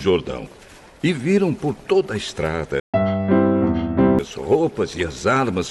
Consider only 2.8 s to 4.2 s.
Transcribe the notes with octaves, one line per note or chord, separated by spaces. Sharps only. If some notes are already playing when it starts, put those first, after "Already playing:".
G2 E5
G3 C4 E4
E2
C3 G3 C4 E4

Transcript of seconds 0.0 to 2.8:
Jordão e viram por toda a estrada